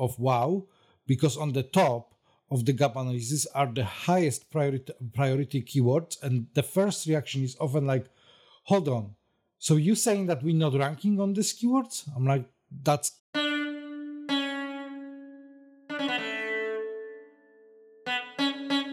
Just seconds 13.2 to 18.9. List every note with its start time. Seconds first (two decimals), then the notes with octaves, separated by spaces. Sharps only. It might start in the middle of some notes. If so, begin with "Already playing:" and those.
13.35 D4
14.29 C#4
15.90 D4
15.99 C#4
16.08 B3
16.18 A3
18.06 B3
18.39 C#4
18.70 C#4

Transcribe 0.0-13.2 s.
of wow, because on the top of the gap analysis are the highest priority, priority keywords, and the first reaction is often like, hold on, so you saying that we're not ranking on these keywords? I'm like, that's